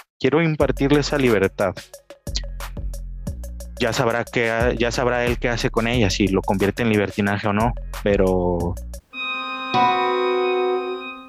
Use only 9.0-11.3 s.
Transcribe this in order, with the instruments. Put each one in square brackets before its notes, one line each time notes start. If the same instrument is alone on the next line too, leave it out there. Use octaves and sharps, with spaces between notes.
[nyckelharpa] C4 D#6
[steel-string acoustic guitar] F#4 B4